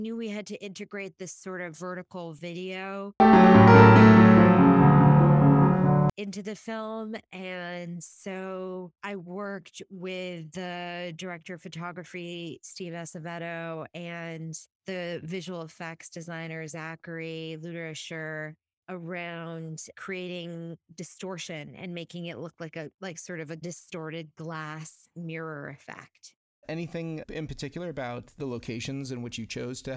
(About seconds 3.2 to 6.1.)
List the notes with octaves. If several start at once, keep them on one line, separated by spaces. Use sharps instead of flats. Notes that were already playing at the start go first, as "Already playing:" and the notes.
Already playing: A3 G4
F#3
G4
A2
A#4
A2 A4
A3
F#3
F3
C#3
D2
D2
F3
C#3
F#3
D3